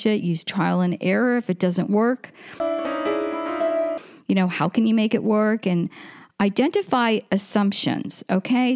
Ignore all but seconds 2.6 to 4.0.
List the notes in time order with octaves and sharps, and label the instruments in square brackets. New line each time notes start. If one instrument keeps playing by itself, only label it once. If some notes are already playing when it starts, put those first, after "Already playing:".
Already playing: [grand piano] D4 E4 [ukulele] E5
[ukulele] C#5
[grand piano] C#4 D#4
[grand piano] D4 E4 [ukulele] G#4
[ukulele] E4
[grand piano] D#4 F4
[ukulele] E5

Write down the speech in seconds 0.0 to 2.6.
it. Use trial and error if it doesn't work.